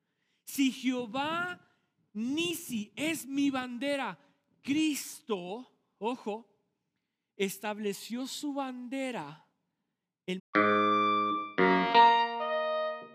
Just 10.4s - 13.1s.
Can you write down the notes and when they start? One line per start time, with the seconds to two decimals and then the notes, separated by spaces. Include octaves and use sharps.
10.55 G#2 D6
11.58 F#2 A#3
11.95 A#3 A#5
12.40 D#5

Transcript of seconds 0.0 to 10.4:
Si Jehová Nisi es mi bandera, Cristo, ojo, estableció su bandera el